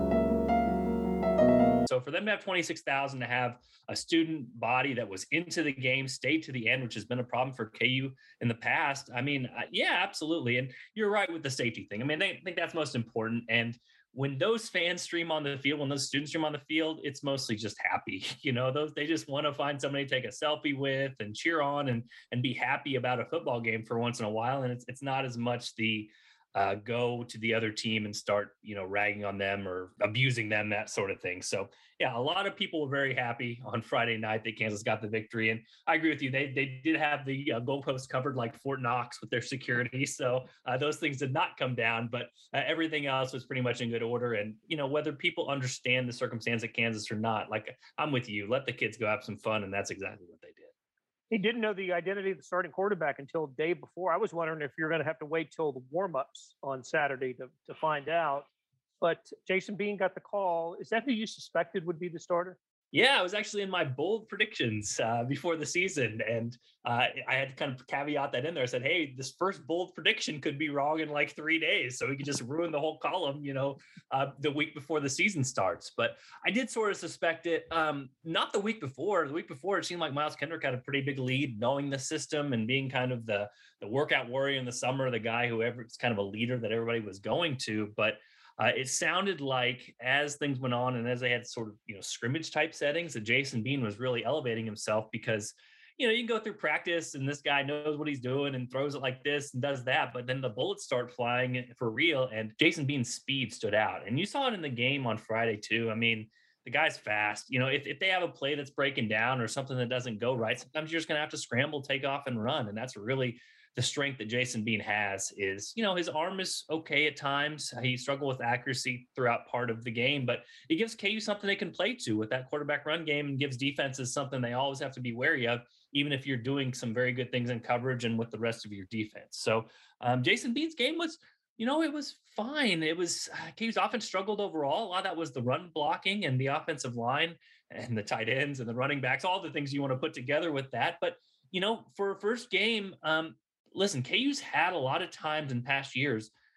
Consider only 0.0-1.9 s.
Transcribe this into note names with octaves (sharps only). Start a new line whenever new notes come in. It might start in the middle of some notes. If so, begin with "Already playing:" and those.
Already playing: C#2 F#3 E5
A#3 E5
A#3
A#3 F5
F#3
A#3
F#3
F#3 E5
B2 D#5
E5
A#3 F5